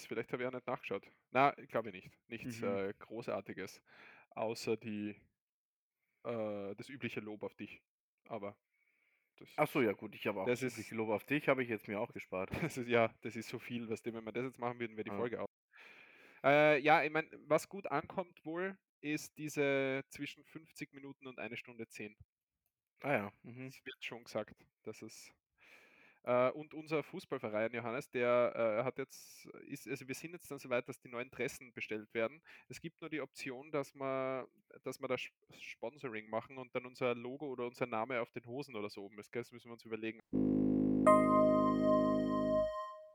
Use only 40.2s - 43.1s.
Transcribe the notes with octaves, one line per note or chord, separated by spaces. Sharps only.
G#1
D#5 C6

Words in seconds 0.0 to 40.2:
vielleicht habe ich auch nicht nachgeschaut. Na, ich glaube nicht. Nichts Mhm. äh, Großartiges. Außer die, äh, das übliche Lob auf dich. Aber das, Ach so, ja gut, ich habe auch Das ist- Lob auf dich, habe ich jetzt mir auch gespart. Das ist, ja, das ist so viel, was wenn wir das jetzt machen würden, wäre die Ja. Folge auch. Äh, ja, ich meine, was gut ankommt wohl, ist diese zwischen 50 Minuten und eine Stunde 10. Ah ja. Mhm. Es wird schon gesagt, dass es. Äh, und unser Fußballverein, Johannes, der äh, hat jetzt, ist, also wir sind jetzt dann so weit, dass die neuen Dressen bestellt werden. Es gibt nur die Option, dass wir, dass wir das Sponsoring machen und dann unser Logo oder unser Name auf den Hosen oder so oben ist. gell? Das müssen wir uns überlegen,